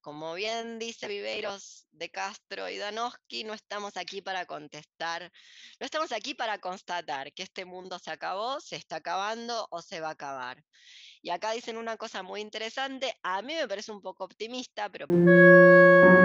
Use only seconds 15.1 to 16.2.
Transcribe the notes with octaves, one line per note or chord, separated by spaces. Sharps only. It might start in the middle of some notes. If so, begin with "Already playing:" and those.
Already playing: F3
C#5
F#3